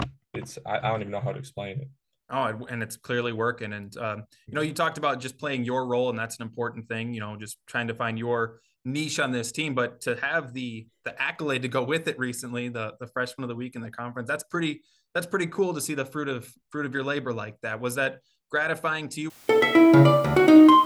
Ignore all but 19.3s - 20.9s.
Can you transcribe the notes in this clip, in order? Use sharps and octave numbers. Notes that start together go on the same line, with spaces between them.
A4
E5
E4
C#3
D5
D2
F#4
D#4
C6